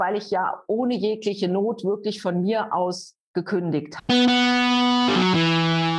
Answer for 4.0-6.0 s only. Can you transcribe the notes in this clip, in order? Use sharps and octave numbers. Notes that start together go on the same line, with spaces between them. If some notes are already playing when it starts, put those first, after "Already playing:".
B3
B3
G3
F#3
E3